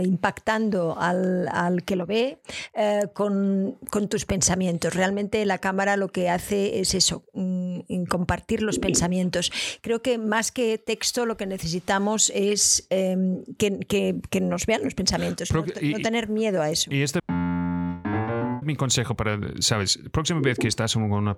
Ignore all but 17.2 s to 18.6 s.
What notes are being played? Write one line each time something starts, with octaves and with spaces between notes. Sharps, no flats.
F2
G#2
A2
A#2
B2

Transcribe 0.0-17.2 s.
impactando al, que lo ve eh, con, tus pensamientos. Realmente la cámara lo que hace es eso, mm, compartir los pensamientos. Creo que más que texto lo que necesitamos es em, que, nos vean los pensamientos, no, tener miedo a eso. Y este